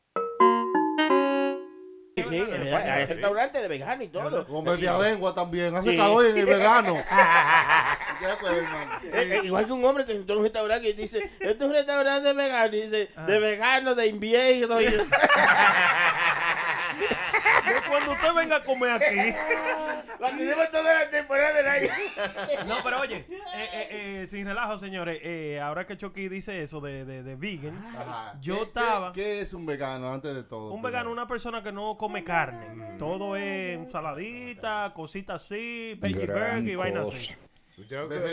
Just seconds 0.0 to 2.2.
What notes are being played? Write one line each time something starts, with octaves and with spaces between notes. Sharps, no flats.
A#4
A#3 F#4
D#4
D#4
C#4 F#4